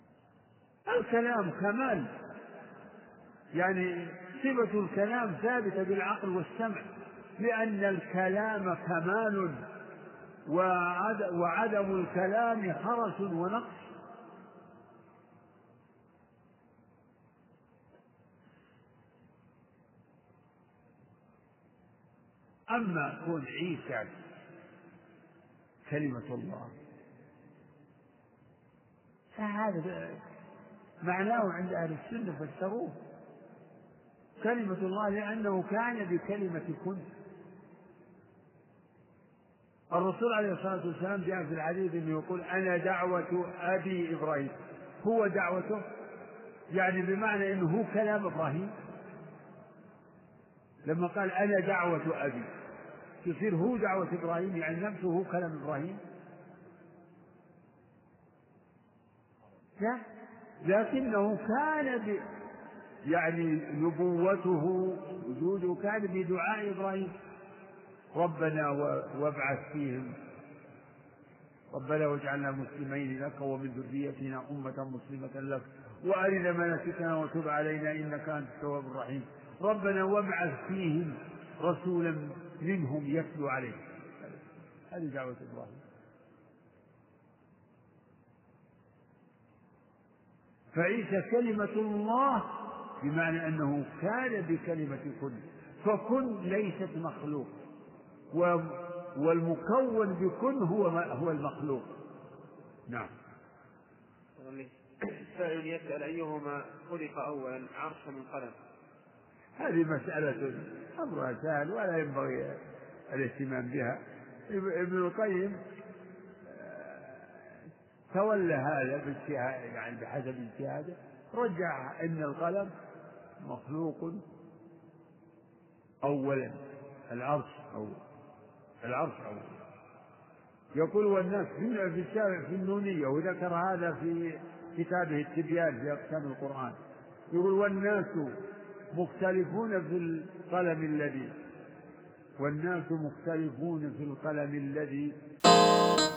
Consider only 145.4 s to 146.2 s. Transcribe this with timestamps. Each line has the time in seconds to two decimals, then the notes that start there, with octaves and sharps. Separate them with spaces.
145.44 A#2 F3 G#3 D#4
145.98 D#4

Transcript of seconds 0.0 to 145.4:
الكلام كمال. يعني صفة الكلام ثابتة بالعقل والسمع لأن الكلام كمال. وعدم الكلام خرس ونقص. أما كون عيسى كلمة الله فهذا معناه عند أهل السنة فسروه كلمة الله لأنه كان بكلمة كن الرسول عليه الصلاة والسلام جاء في الحديث أنه يقول أنا دعوة أبي إبراهيم. هو دعوته؟ يعني بمعنى أنه هو كلام إبراهيم. لما قال أنا دعوة أبي يصير هو دعوة إبراهيم يعني نفسه هو كلام إبراهيم. لا لكنه كان ب يعني نبوته وجوده كان بدعاء إبراهيم. ربنا وابعث فيهم. ربنا واجعلنا مسلمين لك ومن ذريتنا أمة مسلمة لك. وأرنا مناسكنا وتب علينا إنك أنت التواب الرحيم. ربنا وابعث فيهم رسولا منهم يتلو عليهم هذه دعوة إبراهيم. فعيسى كلمة الله بمعنى أنه كان بكلمة كن. فكن ليست مخلوق. والمكون بكن هو هو المخلوق. نعم. السائل يسأل أيهما خلق أولا عرش من قلم؟ هذه مسألة أمرها سهل ولا ينبغي الاهتمام بها. ابن القيم آه، تولى هذا باجتهاد يعني بحسب اجتهاده رجع إن القلم مخلوق اولا العرش اول العرش اول يقول والناس في في النونية وذكر هذا في كتابه التبيان في أقسام القرآن. يقول والناس مختلفون في القلم الذي والناس مختلفون في القلم الذي